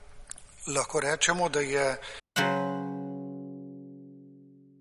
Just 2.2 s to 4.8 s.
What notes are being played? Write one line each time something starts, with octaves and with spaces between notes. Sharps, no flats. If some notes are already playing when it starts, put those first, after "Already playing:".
C#3 F#3 B4 C5 F#5